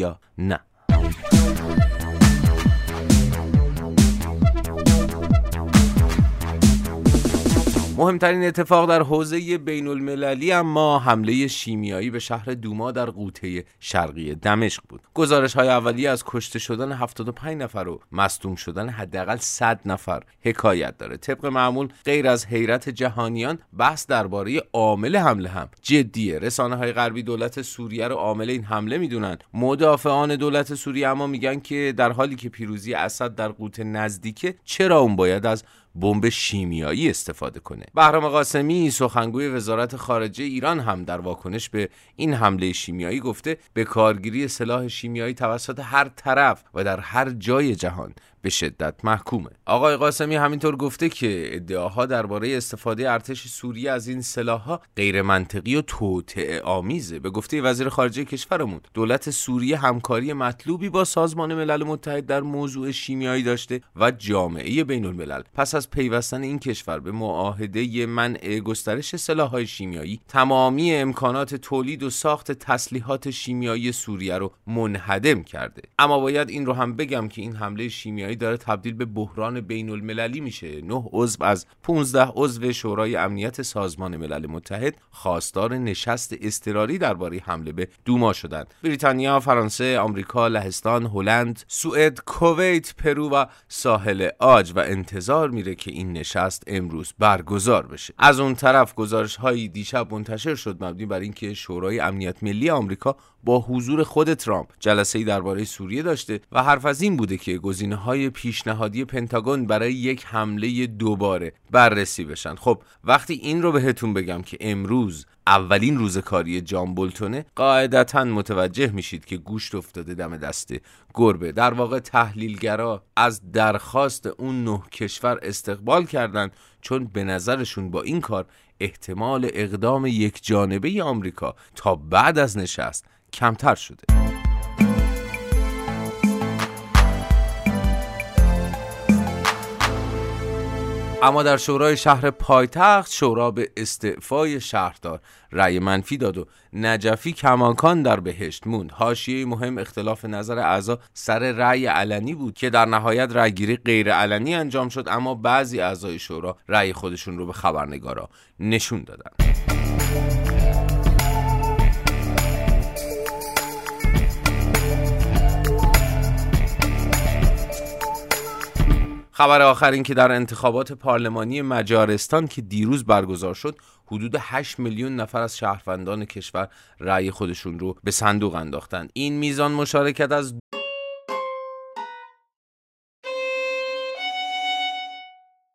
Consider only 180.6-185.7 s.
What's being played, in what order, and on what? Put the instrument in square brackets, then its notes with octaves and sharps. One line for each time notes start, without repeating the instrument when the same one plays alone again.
[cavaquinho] C#5
C5 C6 C#6
B4 A#5
[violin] C5
F#5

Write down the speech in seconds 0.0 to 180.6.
یا نه. مهمترین اتفاق در حوزه بین المللی اما حمله شیمیایی به شهر دوما در قوطه شرقی دمشق بود. گزارش های اولیه از کشته شدن 75 نفر و مصدوم شدن حداقل 100 نفر حکایت داره. طبق معمول غیر از حیرت جهانیان بحث درباره عامل حمله هم جدیه. رسانه های غربی دولت سوریه رو عامل این حمله می‌دونن. مدافعان دولت سوریه اما میگن که در حالی که پیروزی اسد در قوطه نزدیکه چرا اون باید از بمب شیمیایی استفاده کنه؟ بهرام قاسمی سخنگوی وزارت خارجه ایران هم در واکنش به این حمله شیمیایی گفته به کارگیری سلاح شیمیایی توسط هر طرف و در هر جای جهان به شدت محکومه. آقای قاسمی همینطور گفته که ادعاها درباره استفاده ارتش سوریه از این سلاحها غیر منطقی و توطئه آمیزه. به گفته وزیر خارجه کشورمون دولت سوریه همکاری مطلوبی با سازمان ملل متحد در موضوع شیمیایی داشته و جامعه بین الملل پس از پیوستن این کشور به معاهده منع گسترش سلاحهای شیمیایی تمامی امکانات تولید و ساخت تسلیحات شیمیایی سوریه رو منهدم کرده. اما باید این رو هم بگم که این حمله شیمیایی داره تبدیل به بحران بین المللی میشه. نه عضو از 15 عضو شورای امنیت سازمان ملل متحد خواستار نشست اضطراری درباره حمله به دوما شدند. بریتانیا فرانسه آمریکا لهستان هلند سوئد کویت پرو و ساحل آج و انتظار میره که این نشست امروز برگزار بشه. از اون طرف گزارش هایی دیشب منتشر شد مبنی بر اینکه شورای امنیت ملی آمریکا با حضور خود ترامپ جلسه ای درباره سوریه داشته و حرف از این بوده که گزینه های پیشنهادی پنتاگون برای یک حمله دوباره بررسی بشن. خب وقتی این رو بهتون بگم که امروز اولین روز کاری جان بولتونه قاعدتا متوجه میشید که گوشت افتاده دم دست گربه. در واقع تحلیلگرا از درخواست اون نه کشور استقبال کردند چون به نظرشون با این کار احتمال اقدام یک جانبه آمریکا تا بعد از نشست کمتر شده. اما در شورای شهر پایتخت شورا به استعفای شهردار رأی منفی داد و نجفی کماکان در بهشت موند. حاشیه مهم اختلاف نظر اعضا سر رأی علنی بود که در نهایت رأیگیری غیر علنی انجام شد اما بعضی اعضای شورا رأی خودشون رو به خبرنگارا نشون دادن. خبر آخر این که در انتخابات پارلمانی مجارستان که دیروز برگزار شد حدود 8 میلیون نفر از شهروندان کشور رأی خودشون رو به صندوق انداختن. این میزان مشارکت از